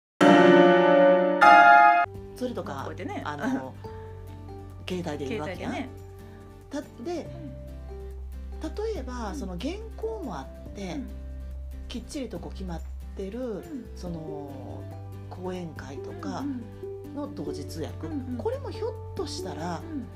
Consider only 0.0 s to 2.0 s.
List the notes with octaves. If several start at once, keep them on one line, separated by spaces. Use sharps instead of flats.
F3 F#3 C#4 D4
F5 G#5 D#6 F6 A6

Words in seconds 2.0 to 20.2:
それとか、ね、あの携帯でいいわけやん、ね、たで例えばその原稿もあって、きっちりとこう決まってる、その講演会とかの同時通訳、これもひょっとしたら、